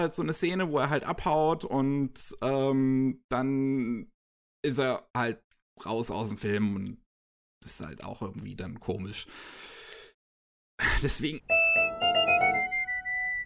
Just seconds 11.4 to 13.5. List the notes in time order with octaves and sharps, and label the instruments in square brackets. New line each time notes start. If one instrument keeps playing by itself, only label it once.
[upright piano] E5 [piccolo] E7
[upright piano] E5
[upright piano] F5 [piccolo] F7
[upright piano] E5 [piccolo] F7
[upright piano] F5 [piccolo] D#7
[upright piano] F#5 [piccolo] C#7
[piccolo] C7
C7
B6
B6